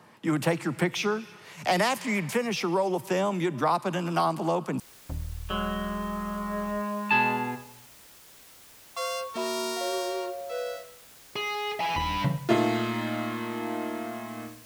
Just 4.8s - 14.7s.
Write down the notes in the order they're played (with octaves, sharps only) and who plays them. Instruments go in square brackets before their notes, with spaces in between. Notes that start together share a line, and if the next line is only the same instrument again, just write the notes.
[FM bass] D#1
[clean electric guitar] F#3 [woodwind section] G#3
[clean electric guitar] B2 G#4 A5
[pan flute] C5 [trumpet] F5 [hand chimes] C#6
[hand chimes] A#3 E5 B5 [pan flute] F#4 [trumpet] A#4
[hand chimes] C#5 F5
[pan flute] B4 [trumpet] E5
[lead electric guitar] G#4
E4 G#5
[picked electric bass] D#1 [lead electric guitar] G2 B5
[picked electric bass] C#3 E3
[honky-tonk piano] A#2 A3 A#3 D#4 F4